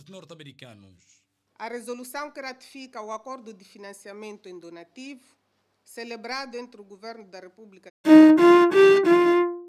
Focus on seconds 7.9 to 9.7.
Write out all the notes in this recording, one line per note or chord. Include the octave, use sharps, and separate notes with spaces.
D#4
F4
G4
F4